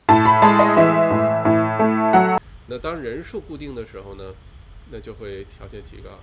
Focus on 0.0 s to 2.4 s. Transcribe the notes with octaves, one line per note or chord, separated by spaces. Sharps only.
A2 A5
B5
G#3 A5
D#5
E3 E5
A2
A2
A3
F#3 F#5